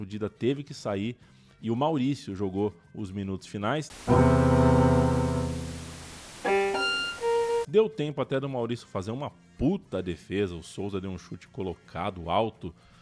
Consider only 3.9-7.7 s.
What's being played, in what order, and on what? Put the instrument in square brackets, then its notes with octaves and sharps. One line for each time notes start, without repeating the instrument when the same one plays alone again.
[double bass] E2 C3
[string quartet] G3
F6
A#4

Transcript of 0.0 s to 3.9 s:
O Dida teve que sair e o Maurício jogou os minutos finais.